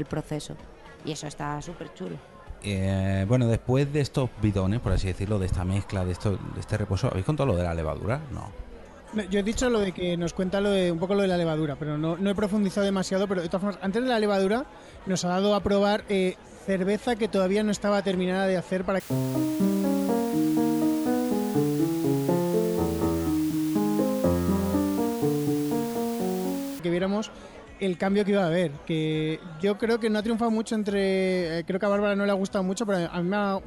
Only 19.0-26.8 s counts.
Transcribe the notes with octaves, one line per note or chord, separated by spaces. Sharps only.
C3
D#4
G3
C#4
A#3
D#3
A#3
D#4
B3
G#3
D3
E3
C#3
F3
A3
E2
E2
D#3
D#3
G#3
C4
F2
G3
D4
A#3
D3
D3
A#3
A#3
F#3
C#4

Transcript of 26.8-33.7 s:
que viéramos el cambio que iba a haber. Que yo creo que no ha triunfado mucho entre. eh, creo que a Bárbara no le ha gustado mucho, pero a mí me ha-